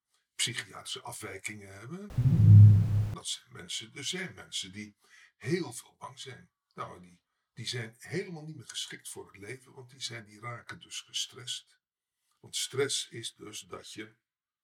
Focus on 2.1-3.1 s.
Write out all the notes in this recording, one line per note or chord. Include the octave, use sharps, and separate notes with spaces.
B2
C3
E3
G#2